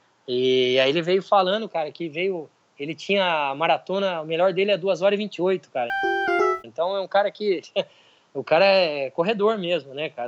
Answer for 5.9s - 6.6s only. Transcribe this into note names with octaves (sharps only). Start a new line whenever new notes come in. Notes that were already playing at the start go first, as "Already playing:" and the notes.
Already playing: G5
F4 G4
F4 G4 F5
F#4 G#4 E5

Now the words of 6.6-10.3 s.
Então é um cara que o cara é corredor mesmo, né, cara?